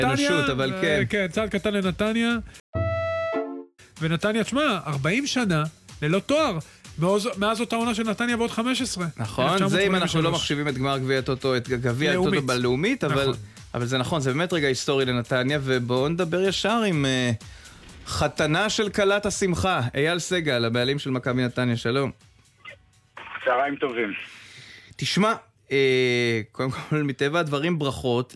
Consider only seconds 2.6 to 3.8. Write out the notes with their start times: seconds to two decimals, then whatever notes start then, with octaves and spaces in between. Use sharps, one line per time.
2.75 F#2 A2 E5
3.32 C#4 F4 A4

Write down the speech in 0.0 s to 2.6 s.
לאנושות, אבל ו- כן. כן, צעד קטן לנתניה.